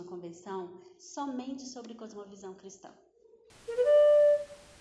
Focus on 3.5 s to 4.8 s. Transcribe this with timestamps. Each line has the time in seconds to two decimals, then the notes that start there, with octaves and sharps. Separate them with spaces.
3.68 A#4
3.76 B4
3.85 D5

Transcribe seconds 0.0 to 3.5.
uma convenção, somente sobre cosmovisão cristã.